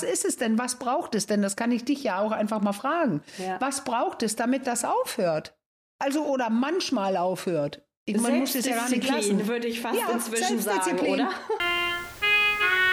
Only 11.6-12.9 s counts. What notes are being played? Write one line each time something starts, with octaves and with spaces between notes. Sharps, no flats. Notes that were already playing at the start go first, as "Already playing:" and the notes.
Already playing: F4
G#4
G#4
F#4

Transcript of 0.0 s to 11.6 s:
ist es denn? Was braucht es denn? Das kann ich dich ja auch einfach mal fragen. Ja. Was braucht es, damit das aufhört? Also oder manchmal aufhört. Man muss es ja gar nicht lassen. würde ich fast ja, inzwischen sagen, oder?